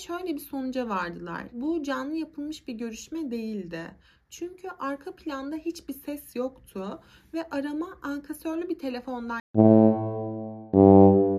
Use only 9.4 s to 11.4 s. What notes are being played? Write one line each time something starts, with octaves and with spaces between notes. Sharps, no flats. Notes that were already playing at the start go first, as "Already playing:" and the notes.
A2
G2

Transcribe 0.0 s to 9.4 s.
şöyle bir sonuca vardılar. Bu canlı yapılmış bir görüşme değildi. Çünkü arka planda hiçbir ses yoktu ve arama ankasörlü bir telefondan